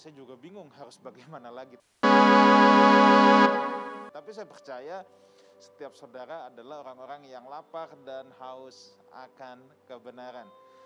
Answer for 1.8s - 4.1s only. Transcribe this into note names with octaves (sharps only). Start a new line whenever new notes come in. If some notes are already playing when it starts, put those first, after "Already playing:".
G#3 B3 C#4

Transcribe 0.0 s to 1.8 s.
saya juga bingung harus bagaimana lagi.